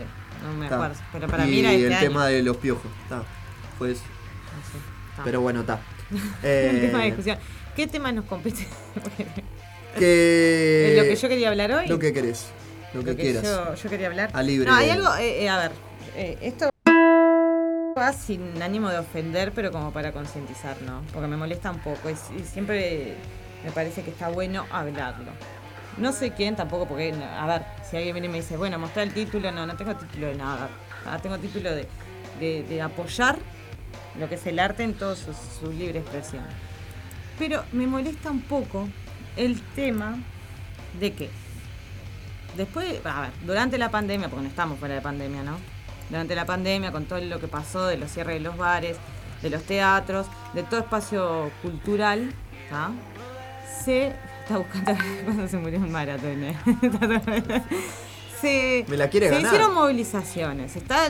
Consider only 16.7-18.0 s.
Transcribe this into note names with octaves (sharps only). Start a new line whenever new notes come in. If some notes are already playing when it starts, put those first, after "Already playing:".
E4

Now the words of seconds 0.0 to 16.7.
idea. No me Ta. acuerdo. Pero para y mí era este el año. tema de los piojos. Ta. Pues. No sé, ta. Pero bueno, está. El tema de discusión. ¿Qué tema nos compete? que. ¿Lo que yo quería hablar hoy? Lo que querés. Lo que, quieras. Yo, yo quería hablar. A libre No, hay algo, eh, eh, a ver, eh, esto